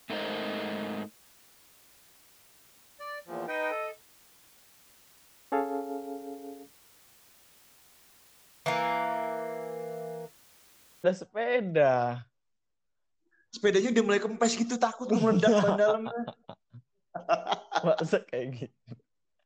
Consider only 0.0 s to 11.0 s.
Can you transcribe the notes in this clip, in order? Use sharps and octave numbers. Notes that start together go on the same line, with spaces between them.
G#2 A3 D#4 A#4 C5 D#5
D5
E2 A#2 F3
D#4 B4 D#5 G5
A4
C#4 G#4 A4 F5
E3 A#3